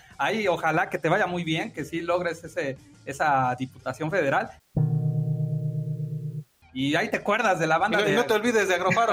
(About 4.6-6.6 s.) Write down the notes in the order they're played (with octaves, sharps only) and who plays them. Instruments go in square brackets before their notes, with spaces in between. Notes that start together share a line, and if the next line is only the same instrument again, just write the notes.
[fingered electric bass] B2 D3 D#3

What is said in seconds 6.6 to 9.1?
Y ahí te acuerdas de la banda no, de... No te olvides de Agrofaro.